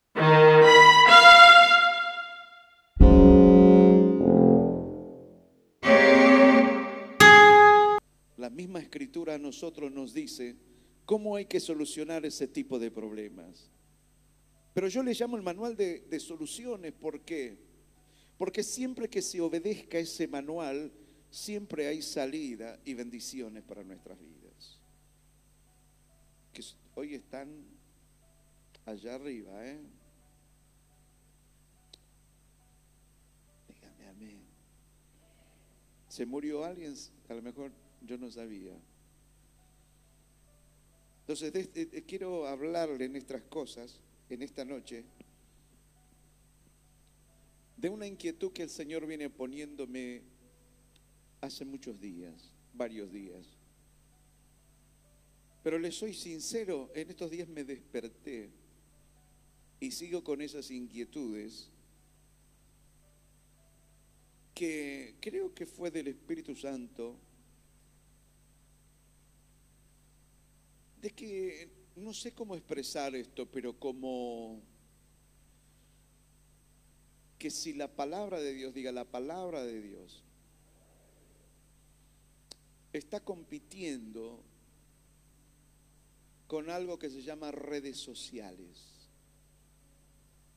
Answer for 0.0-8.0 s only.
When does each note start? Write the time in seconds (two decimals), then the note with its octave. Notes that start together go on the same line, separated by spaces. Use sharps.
0.17 D#3
0.66 B5
1.08 F5
3.01 G#2 F#3 C#4
4.19 F1
5.84 G#3 A#3 C4 G4 C#5
7.20 G#4